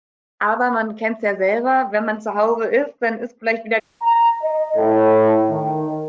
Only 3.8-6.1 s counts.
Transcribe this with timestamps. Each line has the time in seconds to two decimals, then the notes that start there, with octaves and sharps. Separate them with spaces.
4.02 A#5
4.42 D#5
4.76 A2
5.50 D#3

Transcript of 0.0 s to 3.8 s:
aber man kennt es ja selber, wenn man zu Hause ist, dann ist vielleicht wieder